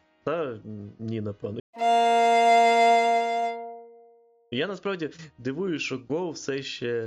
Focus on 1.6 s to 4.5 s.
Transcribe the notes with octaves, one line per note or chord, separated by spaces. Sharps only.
A#3 F5